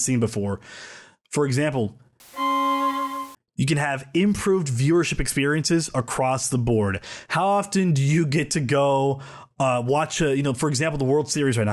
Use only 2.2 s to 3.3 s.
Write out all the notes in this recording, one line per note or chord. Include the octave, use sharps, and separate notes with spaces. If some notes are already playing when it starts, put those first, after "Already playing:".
C#4 C6